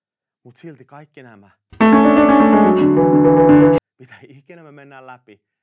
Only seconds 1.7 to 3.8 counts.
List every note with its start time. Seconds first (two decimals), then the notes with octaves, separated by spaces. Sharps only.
1.81 A3
1.93 C#4
2.04 D4
2.17 D4
2.29 C#4
2.40 A3
2.53 G#3
2.64 F#3
2.81 D3
2.97 E3
3.13 D3
3.24 E3
3.37 E3
3.49 D3
3.61 E3